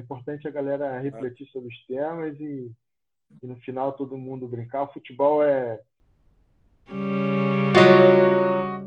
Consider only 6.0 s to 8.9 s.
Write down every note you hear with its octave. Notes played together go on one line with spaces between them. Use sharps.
C#3 G3 C#4
F#3 F4 F#4 D#5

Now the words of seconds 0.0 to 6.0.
É importante a galera refletir sobre os temas e, e, no final todo mundo brincar. O futebol é